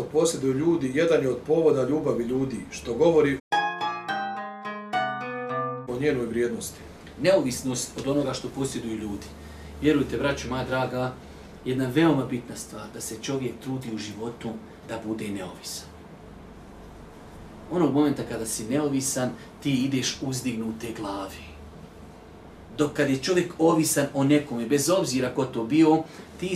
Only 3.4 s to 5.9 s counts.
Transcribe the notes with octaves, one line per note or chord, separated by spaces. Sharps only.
F3 G#5
A#2 G#5
G#3 G5
G#3
G#3
C3 F#5
B3
C3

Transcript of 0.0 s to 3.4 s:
posjeduju ljudi, jedan je od povoda ljubavi ljudi, što govori